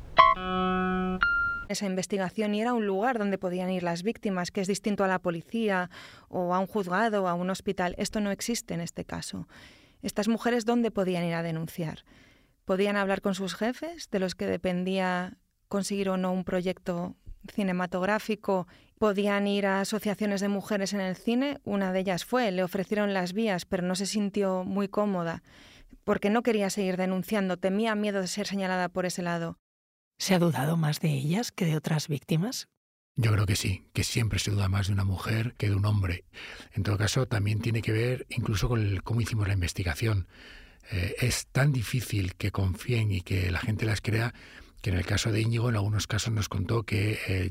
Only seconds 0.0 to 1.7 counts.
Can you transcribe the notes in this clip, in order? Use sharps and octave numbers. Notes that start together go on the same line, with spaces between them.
E5 C6 C#6
F#3
F6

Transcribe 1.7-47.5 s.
esa investigación y era un lugar donde podían ir las víctimas, que es distinto a la policía o a un juzgado o a un hospital. Esto no existe en este caso. Estas mujeres, ¿dónde podían ir a denunciar? ¿Podían hablar con sus jefes, de los que dependía conseguir o no un proyecto cinematográfico? ¿Podían ir a asociaciones de mujeres en el cine? Una de ellas fue, le ofrecieron las vías, pero no se sintió muy cómoda porque no quería seguir denunciando, temía miedo de ser señalada por ese lado. ¿Se ha dudado más de ellas que de otras víctimas? Yo creo que sí, que siempre se duda más de una mujer que de un hombre. En todo caso, también tiene que ver incluso con cómo hicimos la investigación. Eh, es tan difícil que confíen y que la gente las crea que en el caso de Íñigo, en algunos casos nos contó que eh,